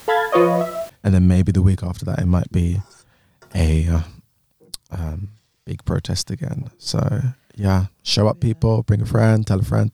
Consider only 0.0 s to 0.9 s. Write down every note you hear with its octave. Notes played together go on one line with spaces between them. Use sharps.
A4 F5 B5 G#6 A6
F3 F4 B4 C#5 D#5
E5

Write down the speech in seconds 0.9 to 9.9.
and then maybe the week after that it might be a uh, um, big protest again. So yeah, show up, people. Bring a friend. Tell a friend.